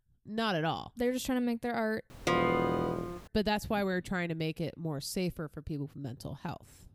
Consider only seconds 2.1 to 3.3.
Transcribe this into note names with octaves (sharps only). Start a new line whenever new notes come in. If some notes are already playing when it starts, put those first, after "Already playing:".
E1 F3 B3